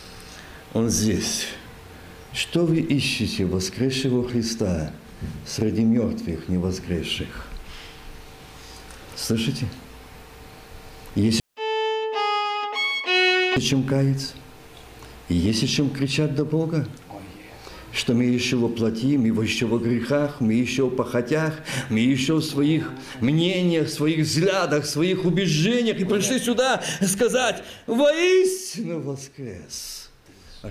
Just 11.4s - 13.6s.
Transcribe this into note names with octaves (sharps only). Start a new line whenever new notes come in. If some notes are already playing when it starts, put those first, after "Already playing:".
A4
G#4
C#6
F#4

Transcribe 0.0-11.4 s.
Он здесь. Что вы ищете воскресшего Христа среди мертвых невоскресших? Слышите? Есть